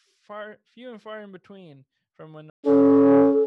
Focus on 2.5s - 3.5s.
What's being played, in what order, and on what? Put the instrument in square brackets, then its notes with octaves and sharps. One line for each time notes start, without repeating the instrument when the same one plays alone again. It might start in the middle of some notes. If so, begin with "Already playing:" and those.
[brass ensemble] C#4 [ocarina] A4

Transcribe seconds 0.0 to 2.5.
far few and far in between from when